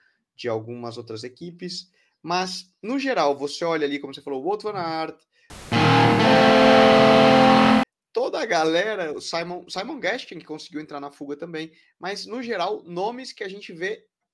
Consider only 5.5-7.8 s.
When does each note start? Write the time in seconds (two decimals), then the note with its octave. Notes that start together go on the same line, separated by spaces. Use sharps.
5.72 A#2 D#3
6.20 A3 C4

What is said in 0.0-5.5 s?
de algumas outras equipes. Mas, no geral, você olha ali, como você falou, o Wout van Aert,